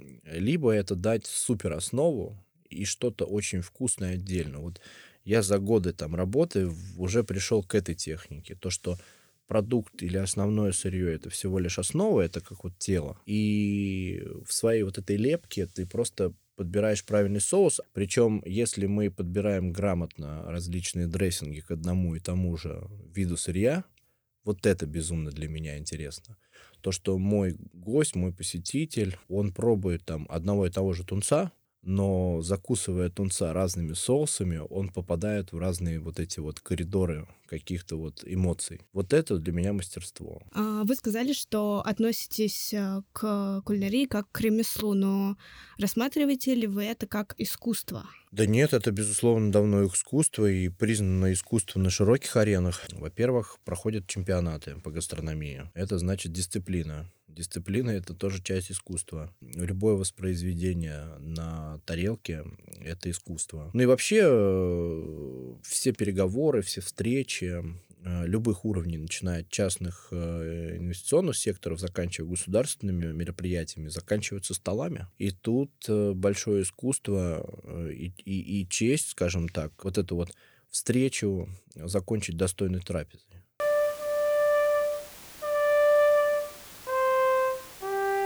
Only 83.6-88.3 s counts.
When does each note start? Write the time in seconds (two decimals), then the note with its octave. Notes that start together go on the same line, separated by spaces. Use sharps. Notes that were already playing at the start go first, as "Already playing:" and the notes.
Already playing: D5
84.00 D5
85.43 D5
86.88 C5
87.83 G4